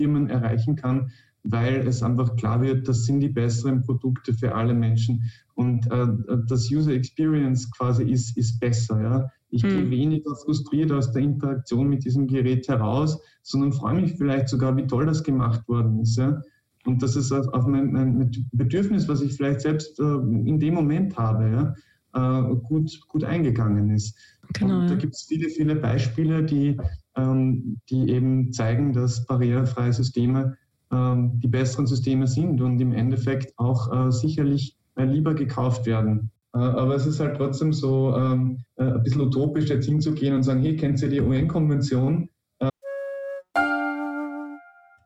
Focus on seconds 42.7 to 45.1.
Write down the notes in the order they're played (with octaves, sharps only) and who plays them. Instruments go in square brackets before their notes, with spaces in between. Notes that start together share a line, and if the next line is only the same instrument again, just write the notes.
[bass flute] C#5
[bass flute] D4 [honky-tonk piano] F5 G5 F6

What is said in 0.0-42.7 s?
Firmen erreichen kann, weil es einfach klar wird, das sind die besseren Produkte für alle Menschen. Und äh, das User Experience quasi ist, ist besser. Ja? Ich hm. gehe weniger frustriert aus der Interaktion mit diesem Gerät heraus, sondern freue mich vielleicht sogar, wie toll das gemacht worden ist. Ja? Und das ist auf mein, mein Bedürfnis, was ich vielleicht selbst äh, in dem Moment habe, ja? äh, gut, gut eingegangen ist. Genau, Und da gibt es viele, viele Beispiele, die, ähm, die eben zeigen, dass barrierefreie Systeme die besseren Systeme sind und im Endeffekt auch äh, sicherlich äh, lieber gekauft werden. Äh, aber es ist halt trotzdem so ähm, äh, ein bisschen utopisch, jetzt hinzugehen und sagen, hey, kennt ihr die UN-Konvention?